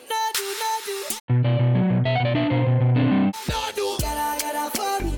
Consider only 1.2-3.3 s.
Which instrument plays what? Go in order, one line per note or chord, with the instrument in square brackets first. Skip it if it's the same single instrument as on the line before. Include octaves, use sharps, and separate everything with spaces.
[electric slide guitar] B2
B2 D5
B2
F#3
B2
B2 E5
F#5
B2
D5
D4 E5
B2 C5
B2
B2
C4 D4
G3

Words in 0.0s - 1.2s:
No do, no do.